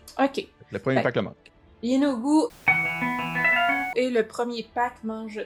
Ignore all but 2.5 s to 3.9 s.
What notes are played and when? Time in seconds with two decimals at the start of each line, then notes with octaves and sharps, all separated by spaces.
2.68 E3 F#5
2.85 E3
3.02 B3
3.19 E3
3.35 B3
3.44 E5
3.52 B3 F5
3.68 C#4 F#5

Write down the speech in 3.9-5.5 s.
et le premier pack mange